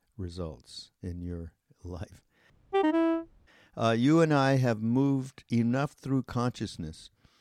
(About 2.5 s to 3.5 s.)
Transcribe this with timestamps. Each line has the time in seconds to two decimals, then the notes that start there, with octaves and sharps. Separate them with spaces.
2.74 G4
2.83 D#4
2.92 E4